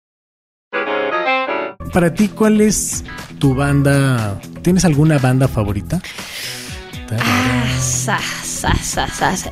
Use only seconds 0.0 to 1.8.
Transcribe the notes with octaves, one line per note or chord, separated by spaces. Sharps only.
E2 G#3 C#4 G4 B4
G#2 C3 C#4
F3 F#3 A4 D#5
C4
A2 C#3 F#3 G3 D4 F#4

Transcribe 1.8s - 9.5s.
Para ti, ¿cuál es tu banda? ¿Tienes alguna banda favorita? Ah, sa, sa, sa, sa, sa.